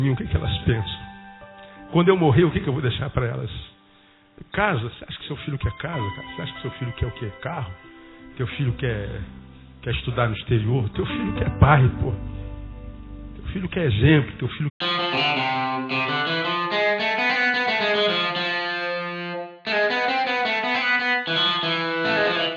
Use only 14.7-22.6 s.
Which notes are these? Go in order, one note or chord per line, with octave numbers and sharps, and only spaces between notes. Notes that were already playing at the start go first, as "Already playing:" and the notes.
F3
F3
C3
D3
C3
C3
D3
E3
F3
G#3
A3
B3
C4
B3
B3
A3
G#3
G#3
F3
F3
A3
G#3
B3
C4
B3
A3
B3
C4
B3
B3
E3
F3
E3
A3
G#3
F3
E3